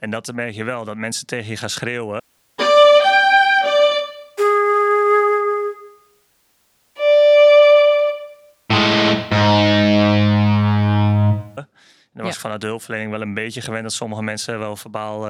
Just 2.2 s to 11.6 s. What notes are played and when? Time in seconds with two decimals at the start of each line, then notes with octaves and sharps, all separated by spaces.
2.60 D5
3.03 G5
3.66 D5
4.38 G#4
6.99 D5
8.70 A2 G#3
9.32 G#2